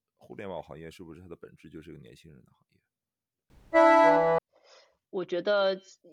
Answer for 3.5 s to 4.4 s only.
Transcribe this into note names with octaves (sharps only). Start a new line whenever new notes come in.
D4 E4 E5
E3